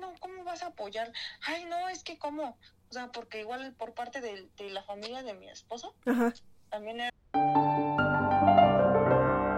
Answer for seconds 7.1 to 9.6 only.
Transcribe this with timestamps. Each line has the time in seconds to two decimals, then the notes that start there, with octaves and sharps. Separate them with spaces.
7.34 D3 G5
7.55 D3 A5
7.77 D3
7.98 G1 F6
8.14 A5
8.19 G1
8.31 G5
8.41 G2
8.47 F5
8.58 F5
8.62 C2 D5
8.79 C5
8.84 C2
8.94 A4
9.06 C2 C5
9.27 C3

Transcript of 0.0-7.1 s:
no, ¿cómo vas a apoyar? Ay, no, es que cómo... O sea, porque igual por parte de, de la familia de mi esposo, Ajá. también he